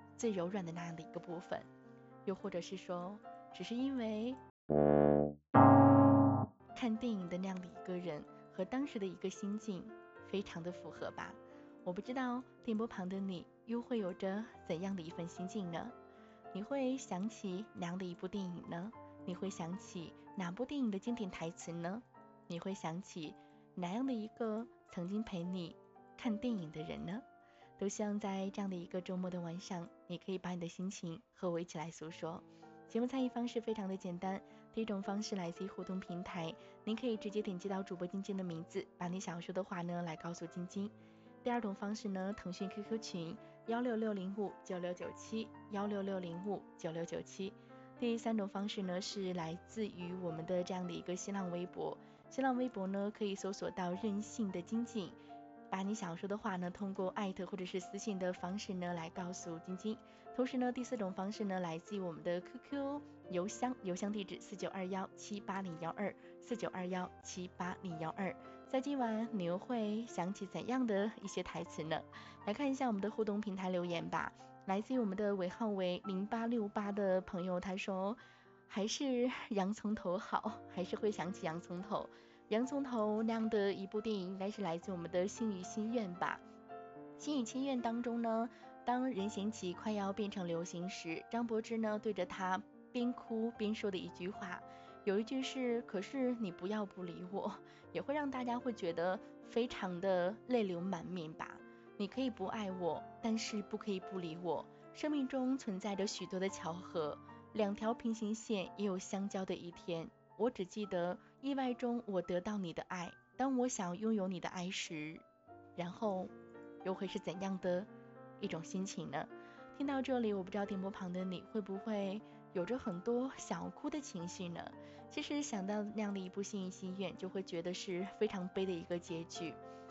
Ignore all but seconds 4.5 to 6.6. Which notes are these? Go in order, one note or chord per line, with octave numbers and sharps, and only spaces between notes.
D2
G#2 C3 A#3 C#4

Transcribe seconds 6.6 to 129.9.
看电影的那样的一个人和当时的一个心境非常的符合吧。我不知道电波旁的你又会有着怎样的一份心境呢？你会想起哪样的一部电影呢？你会想起哪部电影的经典台词呢？你会想起哪样的一个曾经陪你看电影的人呢？都希望在这样的一个周末的晚上，你可以把你的心情和我一起来诉说。节目参与方式非常的简单，第一种方式来自于互动平台，您可以直接点击到主播晶晶的名字，把你想要说的话呢来告诉晶晶。第二种方式呢，腾讯 QQ 群 幺六六零五九六九七幺六六零五九六九七。第三种方式呢，是来自于我们的这样的一个新浪微博，新浪微博呢可以搜索到任性的金靖，把你想说的话呢，通过艾特或者是私信的方式呢来告诉晶晶。同时呢，第四种方式呢，来自于我们的 QQ 邮箱，邮箱地址四九二幺七八零幺二四九二幺七八零幺二。在今晚你又会想起怎样的一些台词呢？来看一下我们的互动平台留言吧。来自于我们的尾号为零八六八的朋友，他说还是 洋葱头好，还是会想起洋葱头。洋葱头那样的一部电影，应该是来自我们的《心语心愿》吧。《心语心愿》当中呢，当任贤齐快要变成流星时，张柏芝呢对着他边哭边说的一句话，有一句是“可是你不要不理我”，也会让大家会觉得非常的泪流满面吧。你可以不爱我，但是不可以不理我。生命中存在着许多的巧合，两条平行线也有相交的一天。我只记得意外中我得到你的爱，当我想拥有你的爱时，然后又会是怎样的一种心情呢？听到这里，我不知道电波旁的你会不会有着很多想哭的情绪呢？其实想到那样的一部心语心愿，就会觉得是非常悲的一个结局，